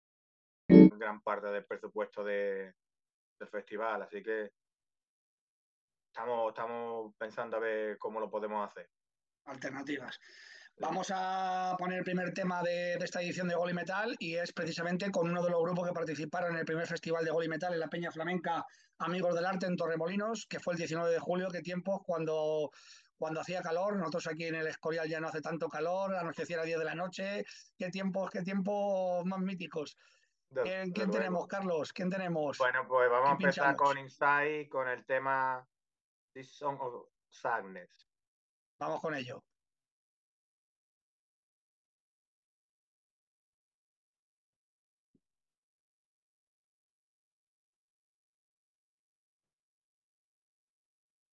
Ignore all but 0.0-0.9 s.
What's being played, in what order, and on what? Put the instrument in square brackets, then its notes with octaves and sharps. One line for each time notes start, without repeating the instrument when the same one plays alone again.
[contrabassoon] G#1 [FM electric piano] F#3 E4 A4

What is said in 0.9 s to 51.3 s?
gran parte del presupuesto de, del festival. Así que estamos, estamos pensando a ver cómo lo podemos hacer. Alternativas. Vamos a poner el primer tema de, de esta edición de Gol y Metal y es precisamente con uno de los grupos que participaron en el primer festival de Gol y Metal en la Peña Flamenca Amigos del Arte en Torremolinos, que fue el 19 de julio, qué tiempos cuando, cuando hacía calor, nosotros aquí en el Escorial ya no hace tanto calor, anocheciera a 10 de la noche, qué tiempos, qué tiempos más míticos. De- ¿Quién, de quién luego. tenemos, Carlos? ¿Quién tenemos? Bueno, pues vamos a ¿Qué empezar pinchamos? con Inside, con el tema This Song of Sadness. Vamos con ello.